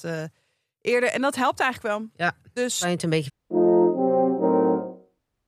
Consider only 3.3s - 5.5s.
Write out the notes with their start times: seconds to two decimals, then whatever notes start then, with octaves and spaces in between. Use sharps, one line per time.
3.50 F3 A3 D#4
3.94 C3 F#3 C4
4.39 A2 F#3 C4 D#4 A#4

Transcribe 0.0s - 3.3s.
eh, eerder? En dat helpt eigenlijk wel. Ja. Dus Kan je het een beetje